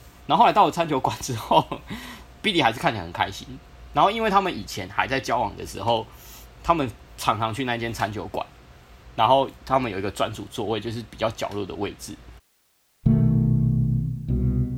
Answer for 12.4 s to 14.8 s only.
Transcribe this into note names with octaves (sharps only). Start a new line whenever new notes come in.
A#1 B2 D#3 A3
C2 B2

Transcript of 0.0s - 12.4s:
然后后来到了餐酒馆之后，Billy 还是看起来很开心。然后因为他们以前还在交往的时候，他们常常去那间餐酒馆，然后他们有一个专属座位，就是比较角落的位置，